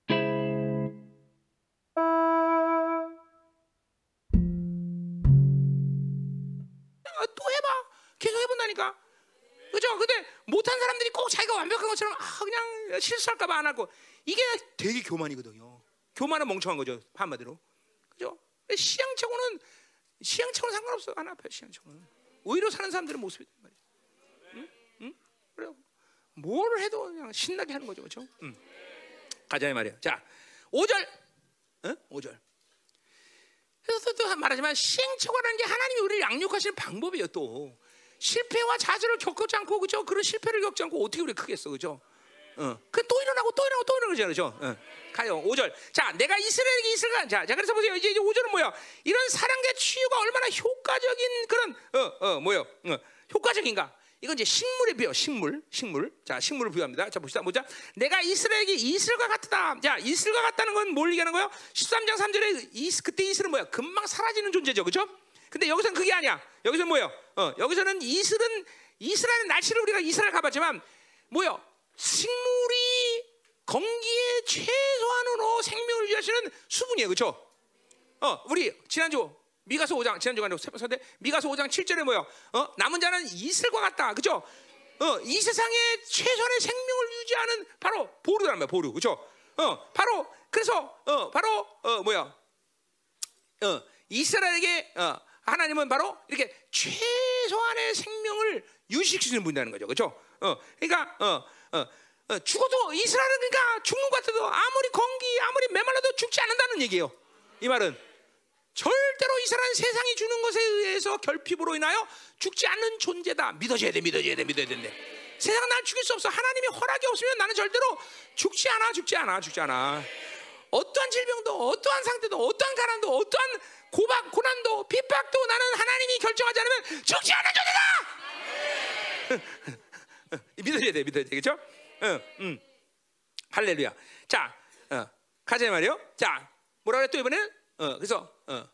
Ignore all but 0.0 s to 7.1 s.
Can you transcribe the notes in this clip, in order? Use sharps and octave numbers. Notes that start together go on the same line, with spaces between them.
C#2 E4 G#4 C5 E5 B5
E4
F3
C#3 F#3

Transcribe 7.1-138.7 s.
어, 또 해봐. 계속 해본다니까. 그죠? 근데 못한 사람들이 꼭 자기가 완벽한 것처럼 아, 그냥 실수할까봐 안 하고 이게 되게 교만이거든요. 교만은 멍청한 거죠 한마디로. 그죠? 시행착오는 시행착오는 상관없어 안 아파요 시행착오는. 오히려 사는 사람들의 모습이 말이야. 응? 응? 그래요. 뭘 해도 그냥 신나게 하는 거죠, 그렇죠? 응. 가자 이 말이야. 자, 5절, 어? 5절. 그래서 또 말하지만 시행착오라는 게 하나님이 우리를 양육하시는 방법이에요. 또 실패와 좌절을 겪지 않고 그죠? 그런 실패를 겪지 않고 어떻게 우리 크겠어, 그죠? 어. 그또 일어나고 또 일어나고 또 일어나잖아요, 그죠? 어. 가요. 5절. 자, 내가 이스라엘에게 이스라엘 자, 자 그래서 보세요. 이제, 이제 5절은 뭐야? 이런 사랑과 치유가 얼마나 효과적인 그런 어, 어, 뭐요? 어, 효과적인가? 이건 이제 식물에 비어 식물, 식물. 자, 식물을 비유합니다. 자, 봅시다. 보자. 내가 이스라엘에게 이슬과 같다. 자, 이슬과 같다는 건뭘 얘기하는 거예요? 13장 3절에 이 그때 이슬은 뭐야? 금방 사라지는 존재죠. 그렇죠? 근데 여기서는 그게 아니야. 여기서는 뭐예요? 어, 여기서는 이슬은 이스라엘 날씨를 우리가 이스라엘 가봤지만 뭐요? 식물이 건기에 최소한으로 생명을 유지하시는 수분이에요. 그렇죠? 어, 우리 지난주 미가서 5장 지난주가 아니고 세번데 미가서 5장 7절에 뭐요? 어, 남은 자는 이슬과 같다. 그죠? 어, 이 세상에 최선의 생명을 유지하는 바로 보루란 말이야. 보루. 그죠? 어, 바로 그래서 어, 바로 어, 뭐야? 어, 이스라엘에게 어, 하나님은 바로 이렇게 최소한의 생명을 유지시키는 분이라는 거죠. 그죠? 어, 그러니까 어, 어, 어, 죽어도 이스라엘은 그러니까 죽는 것 같아도 아무리 건기 아무리 메말라도 죽지 않는다는 얘기예요. 이 말은 절대로 이스라엘 세상이 주는 것에 의해서 결핍으로 인하여 죽지 않는 존재다. 믿어져야 돼, 믿어져야 돼, 믿어야 된대. 세상 날 죽일 수 없어. 하나님이 허락이 없으면 나는 절대로 죽지 않아, 죽지 않아, 죽지 않아. 어떠한 질병도, 어떠한 상태도, 어떠한 가난도, 어떠한 고박, 고난도, 핍박도 나는 하나님이 결정하지 않으면 죽지 않는 존재다. 믿어야 돼, 믿어야 돼, 그렇죠? 응, 응. 할렐루야. 자, 어, 가자 말이요. 자, 뭐라 그래 또 이번에는 어, 그래서 어,